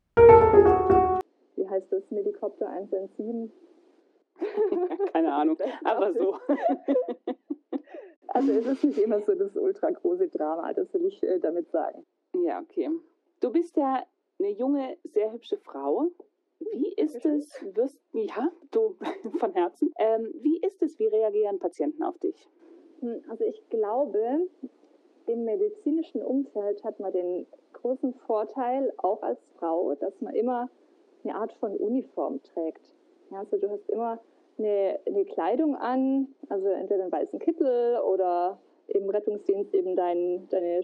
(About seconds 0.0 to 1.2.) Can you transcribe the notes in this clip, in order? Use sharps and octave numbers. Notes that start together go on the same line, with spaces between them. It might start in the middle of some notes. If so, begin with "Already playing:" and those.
A#4
A4
A4
G#4
F#4
F#4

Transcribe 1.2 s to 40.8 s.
wie heißt das, Medikopter 117. Keine Ahnung, aber so. Also es ist nicht immer so das ultra große Drama, das will ich äh, damit sagen. Ja, okay. Du bist ja eine junge, sehr hübsche Frau. Wie ist es, wirst, ja, du von Herzen, ähm, wie ist es, wie reagieren Patienten auf dich? Hm, also ich glaube, im medizinischen Umfeld hat man den großen Vorteil, auch als Frau, dass man immer eine Art von Uniform trägt. Ja, also du hast immer eine, eine Kleidung an, also entweder einen weißen Kittel oder im Rettungsdienst eben dein, deine